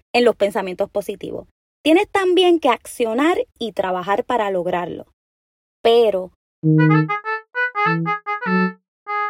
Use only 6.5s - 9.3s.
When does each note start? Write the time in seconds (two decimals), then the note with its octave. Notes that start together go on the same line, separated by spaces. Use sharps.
6.64 D#3
6.79 B4
6.90 G#4
6.94 A4
7.09 G#4
7.25 A4
7.56 B4
7.76 G#4
7.86 E3 A4
8.06 G#4
8.27 G#4
8.42 B4
8.46 F#3 A4
9.08 G#4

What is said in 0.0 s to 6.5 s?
en los pensamientos positivos. Tienes también que accionar y trabajar para lograrlo. Pero